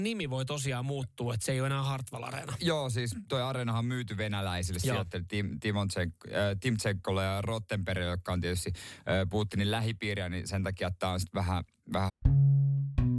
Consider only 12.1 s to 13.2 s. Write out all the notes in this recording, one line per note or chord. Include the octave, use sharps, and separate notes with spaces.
C#3
B2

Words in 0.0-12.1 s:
nimi voi tosiaan muuttua, että se ei ole enää Hartwall Arena. Joo, siis toi areenahan on myyty venäläisille sijoittajille Tim, Timotsenko- äh, Timtsenkolle ja Rottenbergille, jotka on tietysti äh, Putinin lähipiiriä, niin sen takia tämä on sit vähän, vähän